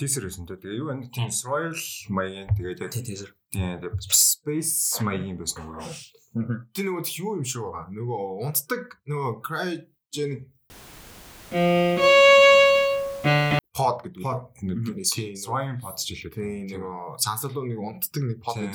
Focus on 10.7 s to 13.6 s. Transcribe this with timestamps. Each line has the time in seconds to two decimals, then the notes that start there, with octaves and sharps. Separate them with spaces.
11.53 F3
12.00 C#5
13.25 D3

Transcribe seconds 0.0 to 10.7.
Teaser байсан тэгээд юу энэ тийм Royal маягийн тэгээд teaser Тийм space маягийн байсан нөгөө. Тэр нөгөө юу юм шиг байгаа. Нөгөө унтдаг нөгөө cryogenic